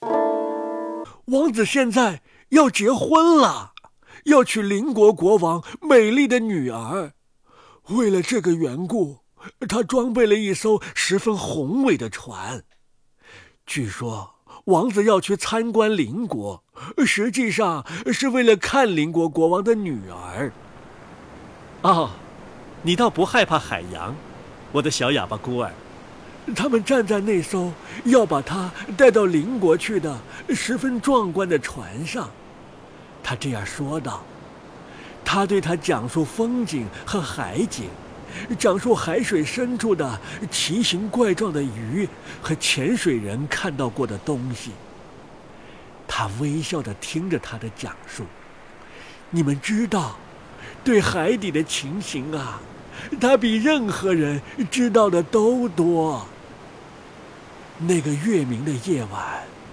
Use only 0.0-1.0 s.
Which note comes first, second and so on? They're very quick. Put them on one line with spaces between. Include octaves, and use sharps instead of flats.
A#3 A3 E4 D4